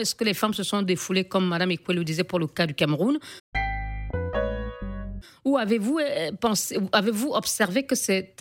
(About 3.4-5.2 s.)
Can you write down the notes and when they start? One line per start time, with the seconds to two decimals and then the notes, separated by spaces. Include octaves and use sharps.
3.55 G#1 G5 B6 C7
4.13 F2 D4 B4
4.33 A1 G#3 B4 C#5 D#5
4.81 F#1 G3